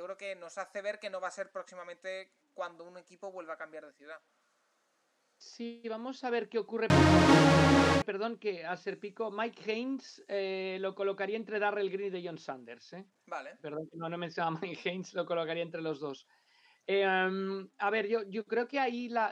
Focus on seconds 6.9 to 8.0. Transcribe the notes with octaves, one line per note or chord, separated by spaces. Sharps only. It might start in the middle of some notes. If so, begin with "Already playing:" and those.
Already playing: F2 C#3 F3 D#4
F2 D#3 C#4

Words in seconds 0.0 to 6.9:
creo que nos hace ver que no va a ser próximamente cuando un equipo vuelva a cambiar de ciudad. Sí, vamos a ver qué ocurre.